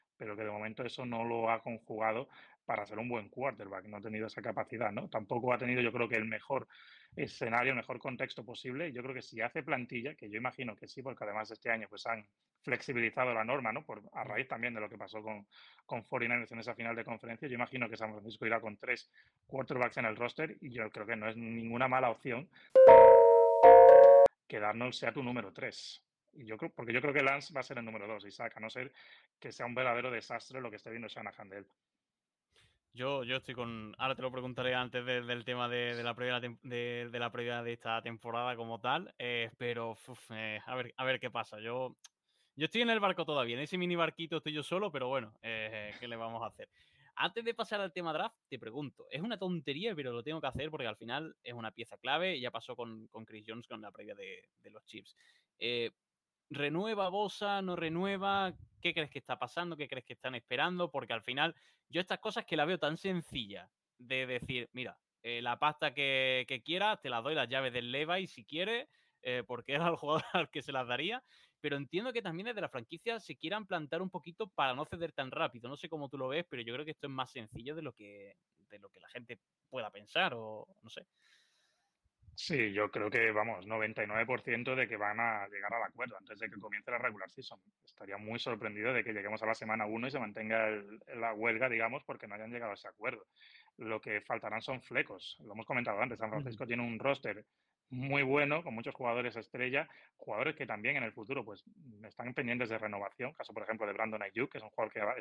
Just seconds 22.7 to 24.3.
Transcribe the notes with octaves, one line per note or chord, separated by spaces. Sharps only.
C5
A#4 C#5 E5 A#5
A#4 C5 F5 A#5
C#5
C#5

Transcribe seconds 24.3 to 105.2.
que Darnold sea tu número 3. Y yo creo, porque yo creo que Lance va a ser el número 2, Isaac, a no ser que sea un verdadero desastre lo que esté viendo Shanahan de él. Yo, yo estoy con. Ahora te lo preguntaré antes del tema de, la previa de, la previa de esta temporada como tal. Eh, pero eh, a, ver, a ver qué pasa. Yo, yo estoy en el barco todavía. En ese mini barquito estoy yo solo, pero bueno, eh, ¿qué le vamos a hacer? Antes de pasar al tema draft, te pregunto, es una tontería, pero lo tengo que hacer porque al final es una pieza clave. Ya pasó con, Chris Jones con la previa de, los Chips. Eh, ¿Renueva Bosa? ¿No renueva? ¿Qué crees que está pasando? ¿Qué crees que están esperando? Porque al final, yo estas cosas que la veo tan sencilla de decir, mira, eh, la pasta que, que quieras, te la doy las llaves del Levi si quieres, eh, porque era el jugador al que se las daría pero entiendo que también desde la franquicia se quieran plantar un poquito para no ceder tan rápido. No sé cómo tú lo ves, pero yo creo que esto es más sencillo de lo que, de lo que la gente pueda pensar o no sé. Sí, yo creo que, vamos, 99% de que van a llegar al acuerdo antes de que comience la regular season. Estaría muy sorprendido de que lleguemos a la semana 1 y se mantenga la huelga, digamos, porque no hayan llegado a ese acuerdo. Lo que faltarán son flecos. Lo hemos comentado antes, San Francisco tiene un roster muy bueno, con muchos jugadores estrella, jugadores que también en el futuro pues están pendientes de renovación, caso por ejemplo de Brandon Ayuk, que es un jugador que